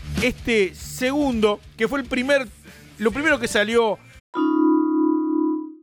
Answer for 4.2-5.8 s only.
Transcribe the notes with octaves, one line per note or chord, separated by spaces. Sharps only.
C#4 D#4 F4 B5